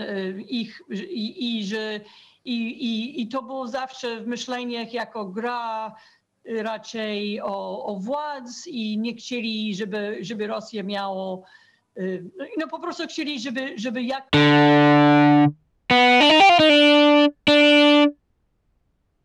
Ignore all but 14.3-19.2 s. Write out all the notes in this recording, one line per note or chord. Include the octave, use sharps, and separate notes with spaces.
D3
B3
D4
D#4
G4
F4
D#4
D4
D4